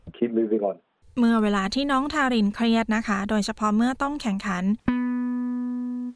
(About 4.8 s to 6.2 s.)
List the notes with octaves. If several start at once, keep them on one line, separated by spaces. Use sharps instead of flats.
B3